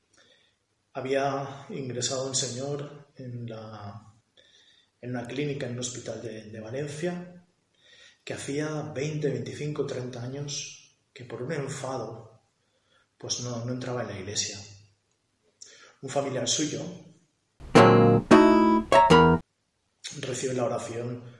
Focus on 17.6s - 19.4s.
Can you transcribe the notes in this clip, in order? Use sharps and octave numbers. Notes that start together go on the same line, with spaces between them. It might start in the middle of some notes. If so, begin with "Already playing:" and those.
A#2 D3 F#3 G#3 A#3 C4
A3 D#4 E4 F#4 D#5
C#5 E5 A#5
E2 E3 A#4 B5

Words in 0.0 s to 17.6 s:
Había ingresado un señor en, la, en una clínica en un hospital de, de Valencia que hacía 20, 25, 30 años que por un enfado pues no, no entraba en la iglesia un familiar suyo